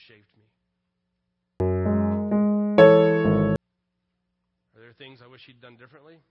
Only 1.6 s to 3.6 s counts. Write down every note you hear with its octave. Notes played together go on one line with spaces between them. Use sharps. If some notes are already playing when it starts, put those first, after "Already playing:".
Already playing: F#2
G#3
G#3
E3 A4 C#5
G#1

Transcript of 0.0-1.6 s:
shaped me.